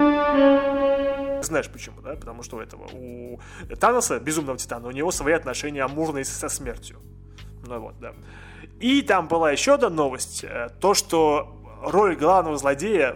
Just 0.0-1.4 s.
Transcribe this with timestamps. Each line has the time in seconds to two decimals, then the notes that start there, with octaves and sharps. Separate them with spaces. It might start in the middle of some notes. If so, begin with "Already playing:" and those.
Already playing: D4
0.34 C#4
0.77 C#4